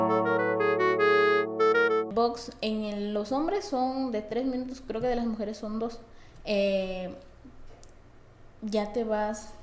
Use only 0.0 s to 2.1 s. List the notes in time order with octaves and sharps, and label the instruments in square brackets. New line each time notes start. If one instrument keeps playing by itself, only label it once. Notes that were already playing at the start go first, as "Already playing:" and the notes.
Already playing: [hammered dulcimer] A2 F#3 A3
[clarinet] A4
A#4
B4
G#4
F#4
G#4
A4
A#4
A4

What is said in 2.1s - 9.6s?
box, en los hombres son de tres minutos, creo que de las mujeres son dos. Eh, ya te vas,